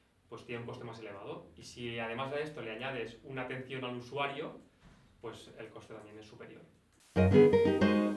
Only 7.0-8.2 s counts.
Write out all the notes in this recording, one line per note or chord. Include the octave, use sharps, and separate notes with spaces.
F#2 F4 A#4 D#5
D3 D#3 B3 G#4 B4
A#4
D#4 G4
G#3 D#4 F#4 C5 D#5